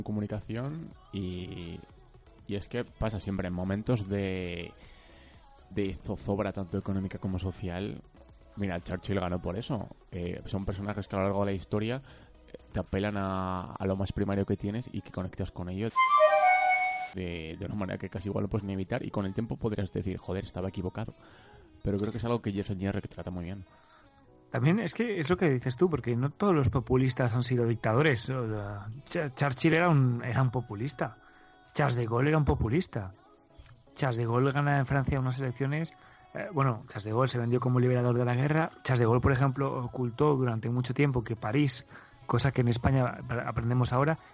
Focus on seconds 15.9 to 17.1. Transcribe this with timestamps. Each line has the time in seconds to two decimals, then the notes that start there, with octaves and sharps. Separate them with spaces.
15.95 C6
16.07 D6
16.18 D#5
16.29 G5
16.41 F#5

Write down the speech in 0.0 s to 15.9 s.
comunicación y, y es que pasa siempre en momentos de, de zozobra tanto económica como social. Mira, Churchill ganó por eso. Eh, son personajes que a lo largo de la historia te apelan a, lo más primario que tienes y que conectas con ello